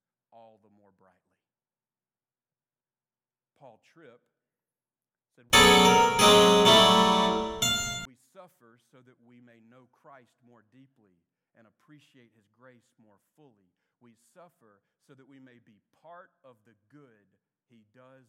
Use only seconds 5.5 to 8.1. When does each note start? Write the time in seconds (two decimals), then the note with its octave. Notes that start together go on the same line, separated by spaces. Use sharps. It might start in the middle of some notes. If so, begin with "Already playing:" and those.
5.53 F#3 B3 C#4 G#4 A4 D5
5.85 A#4
6.19 F#3 G#3 C4 G4 G#4
6.65 F#3 G3 A3 E4
7.62 F5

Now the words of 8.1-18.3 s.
We suffer so that we may know Christ more deeply and appreciate his grace more fully. We suffer so that we may be part of the good he does